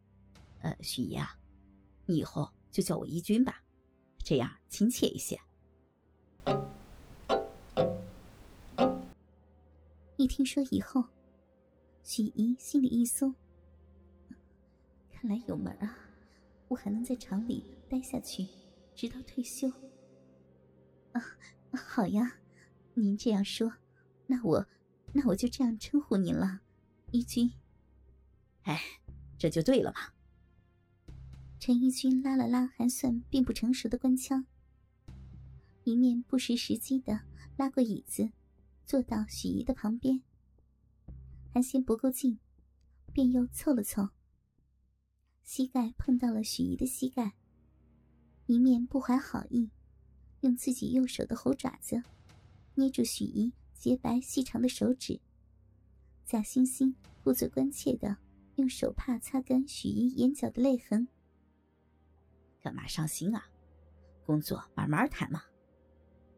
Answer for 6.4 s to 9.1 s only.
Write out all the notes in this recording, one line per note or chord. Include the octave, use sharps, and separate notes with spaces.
C#3 G3 G#3 G#4
C#4 E4 F4 G4 A4 B4
G#2 E3 F#3
F#3 A#3 C4 D4 G#4